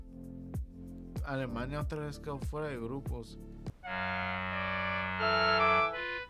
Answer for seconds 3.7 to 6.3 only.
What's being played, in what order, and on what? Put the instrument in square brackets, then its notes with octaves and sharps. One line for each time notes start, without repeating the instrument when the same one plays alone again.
[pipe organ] F#2 F#3 [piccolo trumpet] F5
[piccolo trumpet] D5
[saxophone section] E3 A4 E5 [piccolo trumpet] F6
[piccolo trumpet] D6
[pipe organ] F4 [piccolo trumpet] B4